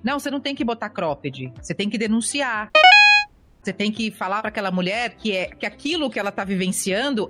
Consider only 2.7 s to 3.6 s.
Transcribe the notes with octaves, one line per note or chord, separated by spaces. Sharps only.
D#5
F#5
G#5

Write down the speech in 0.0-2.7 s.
Não, você não tem que botar cropped. Você tem que denunciar.